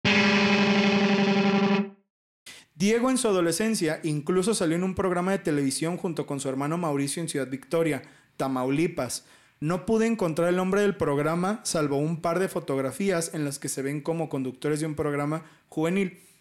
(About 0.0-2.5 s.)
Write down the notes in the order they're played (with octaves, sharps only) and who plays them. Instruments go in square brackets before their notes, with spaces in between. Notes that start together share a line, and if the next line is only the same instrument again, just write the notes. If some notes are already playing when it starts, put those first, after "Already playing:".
[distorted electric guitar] G3 G#3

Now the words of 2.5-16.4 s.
Diego en su adolescencia incluso salió en un programa de televisión junto con su hermano Mauricio en Ciudad Victoria, Tamaulipas. No pude encontrar el nombre del programa, salvo un par de fotografías en las que se ven como conductores de un programa juvenil.